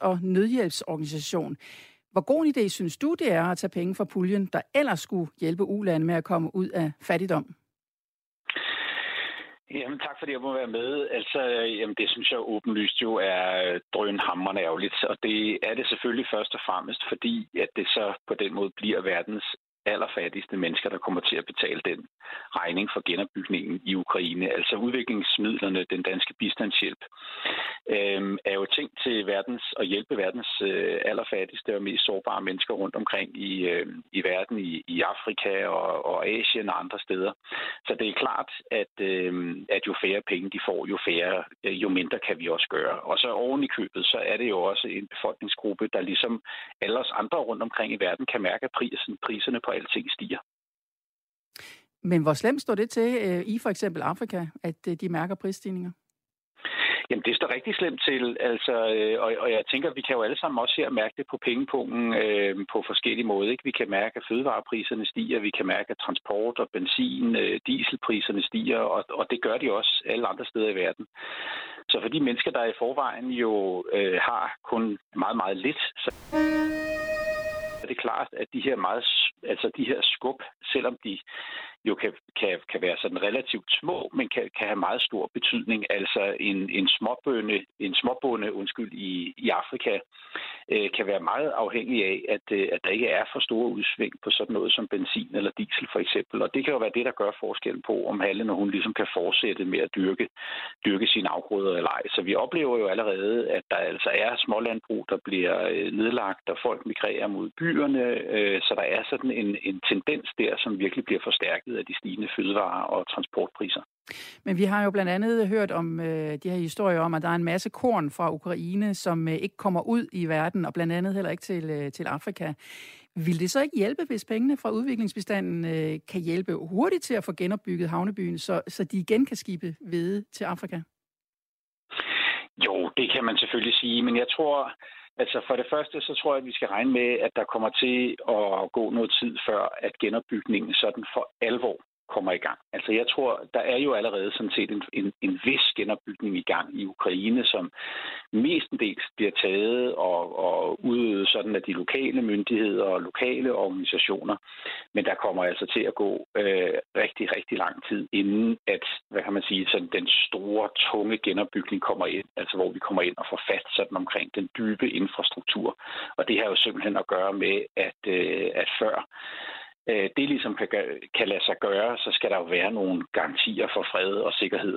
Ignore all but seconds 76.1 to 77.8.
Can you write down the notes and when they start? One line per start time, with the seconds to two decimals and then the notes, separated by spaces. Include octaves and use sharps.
76.33 D#4 D5
76.68 D#5